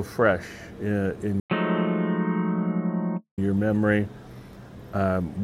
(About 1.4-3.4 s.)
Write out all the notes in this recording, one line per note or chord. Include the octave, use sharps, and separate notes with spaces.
F3 F#3 G#3 A3 D#4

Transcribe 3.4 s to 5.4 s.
your memory. Um,